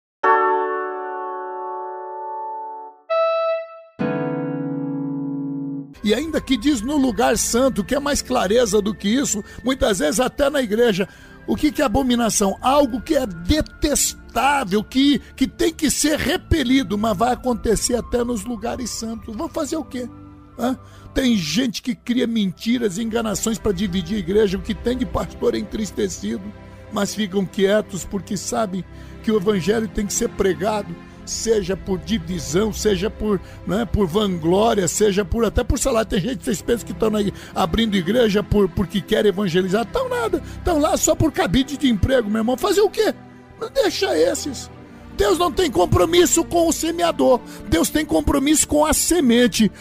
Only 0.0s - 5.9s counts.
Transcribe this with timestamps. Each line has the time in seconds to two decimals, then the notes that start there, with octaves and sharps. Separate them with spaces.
0.23 D4 F#4 A4 C#5
3.10 E5
3.99 D3 E3 B3 C#4 D#4